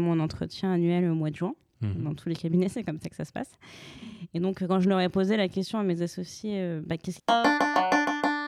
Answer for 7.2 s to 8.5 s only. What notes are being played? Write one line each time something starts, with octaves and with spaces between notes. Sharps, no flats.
A#3
D4
D4
F#3
D4
D4
D4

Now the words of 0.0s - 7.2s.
mon entretien annuel au mois de juin. Mhm. Dans tous les cabinets, c'est comme ça que ça se passe. Et donc, quand je leur ai posé la question à mes associés, euh, bah, qu'est-ce